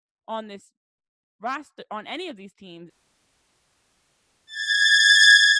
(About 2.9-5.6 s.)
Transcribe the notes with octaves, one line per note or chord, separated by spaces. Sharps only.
G#6 A6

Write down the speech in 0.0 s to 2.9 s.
on this roster on any of these teams?